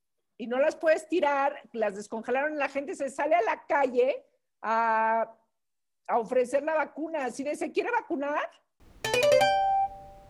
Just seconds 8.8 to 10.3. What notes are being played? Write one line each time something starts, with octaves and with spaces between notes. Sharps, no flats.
A4
B4
D5
C5
G5